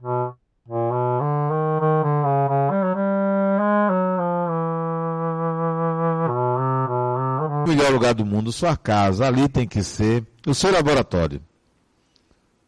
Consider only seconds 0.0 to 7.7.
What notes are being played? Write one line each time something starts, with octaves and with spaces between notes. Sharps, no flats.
B2
A#2
B2
D3
D#3
D#3
D3
C#3
C#3
G3
F#3
G3
G#3
F#3
F3
E3
B2
C3
B2
C3
D#3
D3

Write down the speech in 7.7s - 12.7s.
melhor lugar do mundo? Sua casa. Ali tem que ser o seu laboratório.